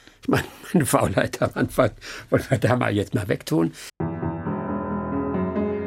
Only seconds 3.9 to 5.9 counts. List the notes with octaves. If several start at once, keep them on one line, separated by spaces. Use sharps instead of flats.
E2
E2
E1
E1
E1
C#3
F#2
G#3